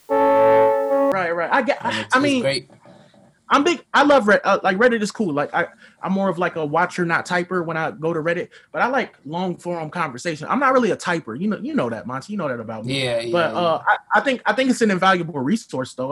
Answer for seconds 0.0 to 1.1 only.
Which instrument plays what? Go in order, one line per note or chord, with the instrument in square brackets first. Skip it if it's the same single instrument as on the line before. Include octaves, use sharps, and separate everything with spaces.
[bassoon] C#4 [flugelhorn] A4
[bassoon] C#4